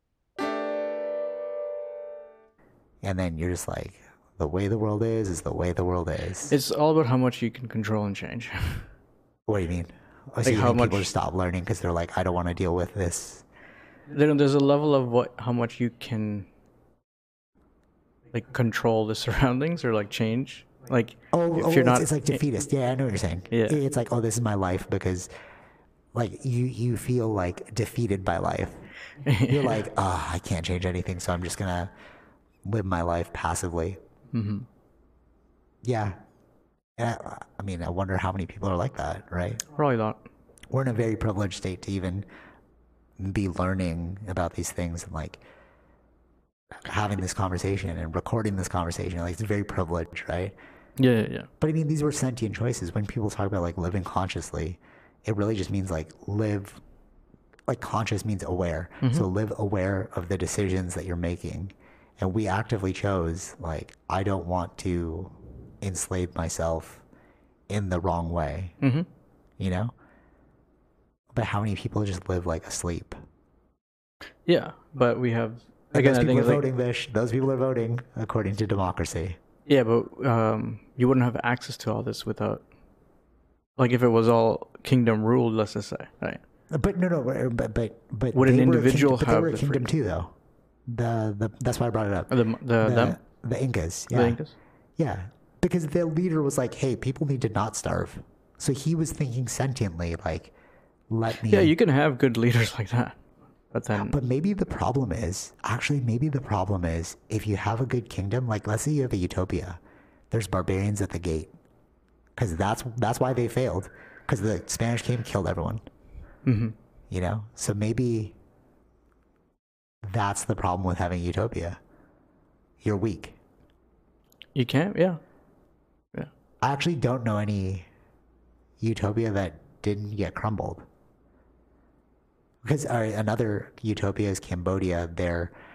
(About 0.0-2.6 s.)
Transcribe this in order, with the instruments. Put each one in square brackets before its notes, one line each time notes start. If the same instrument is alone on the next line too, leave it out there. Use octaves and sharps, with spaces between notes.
[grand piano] A3 D4 G4 [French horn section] A#4 B4 D5